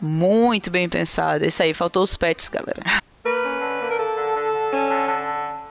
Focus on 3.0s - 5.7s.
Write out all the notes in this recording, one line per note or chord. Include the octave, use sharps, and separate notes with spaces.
A#3 B4
C#4
D3
A#3
A#4
A#3 A4
D3
D3
D3
C#4
D3
D3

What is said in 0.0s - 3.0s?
Muito bem pensado. Isso aí, faltou os pets, galera.